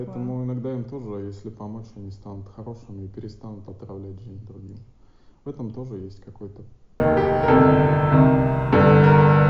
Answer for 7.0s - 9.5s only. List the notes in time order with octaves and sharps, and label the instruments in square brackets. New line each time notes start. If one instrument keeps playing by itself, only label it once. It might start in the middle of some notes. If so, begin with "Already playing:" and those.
Already playing: [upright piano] F1 D#2 D#3
G4
A#4
G1 F2 C3 D#3 A4
C2 C3 D#3
G1 G2 D3 A4
A#4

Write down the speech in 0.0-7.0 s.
Поэтому иногда им тоже, если помочь, они станут хорошими и перестанут отравлять жизнь другим. В этом тоже есть какой-то...